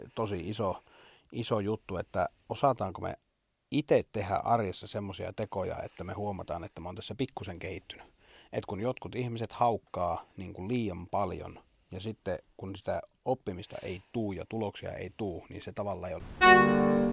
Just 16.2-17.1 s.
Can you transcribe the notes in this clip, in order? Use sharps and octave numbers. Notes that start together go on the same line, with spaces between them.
D3 G3 A#3 F#4